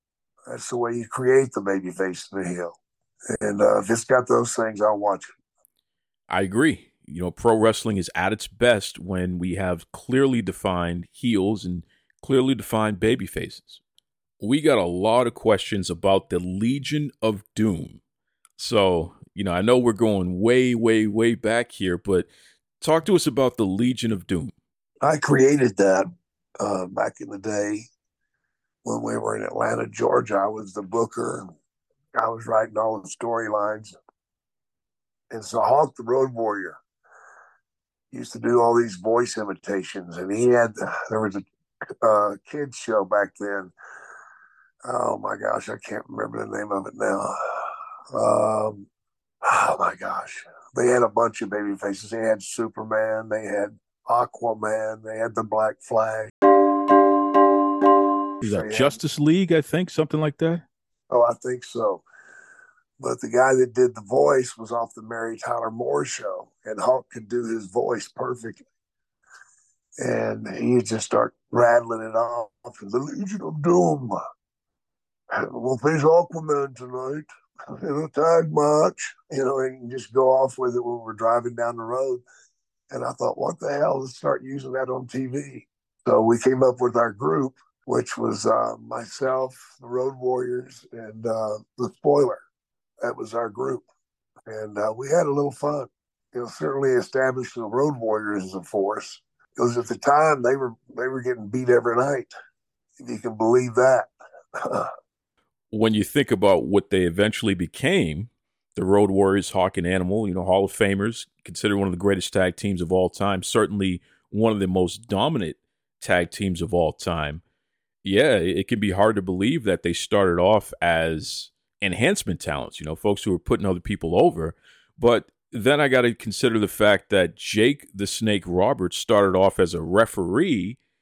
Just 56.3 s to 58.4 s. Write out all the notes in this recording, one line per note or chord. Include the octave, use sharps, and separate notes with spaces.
D4 G4 D5 F5 C6
D4 G4 D5 F5 C6
D4 G4 D5 F5 C6
D4 G4 D5 F5 C6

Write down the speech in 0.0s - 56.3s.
That's the way you create the baby face and the heel. And uh, if it's got those things, I'll watch it. I agree. You know, pro wrestling is at its best when we have clearly defined heels and clearly defined baby faces. We got a lot of questions about the Legion of Doom. So, you know, I know we're going way, way, way back here, but talk to us about the Legion of Doom. I created that uh, back in the day when we were in Atlanta, Georgia. I was the booker. I was writing all the storylines. And so Hawk the Road Warrior used to do all these voice imitations. And he had, there was a uh, kids show back then. Oh my gosh, I can't remember the name of it now. Um, oh my gosh, they had a bunch of baby faces. They had Superman, they had Aquaman, they had the Black Flash.